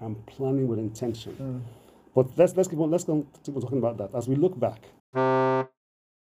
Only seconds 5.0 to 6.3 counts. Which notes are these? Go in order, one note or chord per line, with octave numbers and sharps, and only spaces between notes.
C3